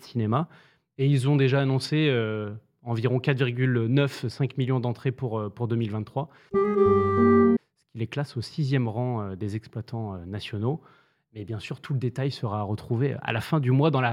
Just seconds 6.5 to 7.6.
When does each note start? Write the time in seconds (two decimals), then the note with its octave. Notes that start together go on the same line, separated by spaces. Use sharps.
6.54 G#3 G4
6.64 G#4
6.76 G4
6.85 G2
7.17 A#3